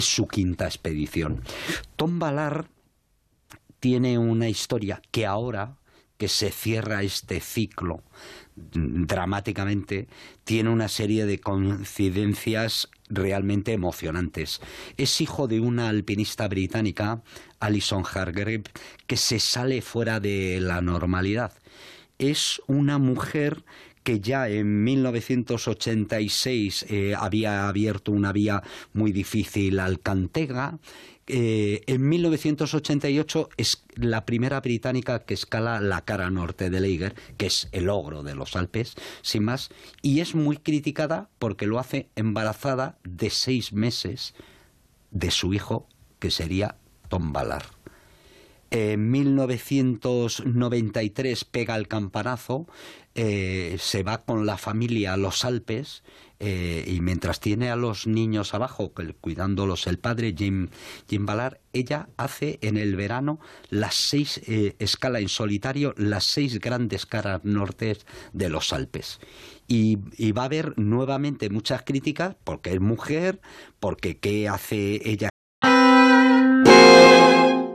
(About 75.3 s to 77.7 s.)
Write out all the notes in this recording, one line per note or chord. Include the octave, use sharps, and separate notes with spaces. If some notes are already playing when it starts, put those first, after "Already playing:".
C4 B4
F3 A#3 F#4 G#4 C5 G#5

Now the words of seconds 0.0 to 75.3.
su quinta expedición. Tom Ballard tiene una historia que ahora que se cierra este ciclo dramáticamente, tiene una serie de coincidencias realmente emocionantes. Es hijo de una alpinista británica, Alison Hargrave, que se sale fuera de la normalidad. Es una mujer que ya en 1986 eh, había abierto una vía muy difícil al Cantega. Eh, en 1988 es la primera británica que escala la cara norte del Eiger, que es el ogro de los Alpes, sin más, y es muy criticada porque lo hace embarazada de seis meses de su hijo, que sería Tom Ballard. En 1993 pega el campanazo, eh, se va con la familia a los Alpes eh, y mientras tiene a los niños abajo cuidándolos el padre Jim, Jim Ballard, ella hace en el verano las seis eh, escala en solitario las seis grandes caras nortes de los Alpes. Y, y, va a haber nuevamente muchas críticas porque es mujer porque qué hace ella